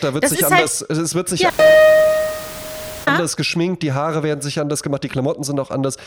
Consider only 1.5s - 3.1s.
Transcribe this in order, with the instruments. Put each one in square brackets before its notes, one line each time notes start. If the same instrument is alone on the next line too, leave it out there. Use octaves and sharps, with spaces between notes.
[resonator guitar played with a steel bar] D#5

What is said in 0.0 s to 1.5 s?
Da wird Das sich halt- anders, es wird sich Ja.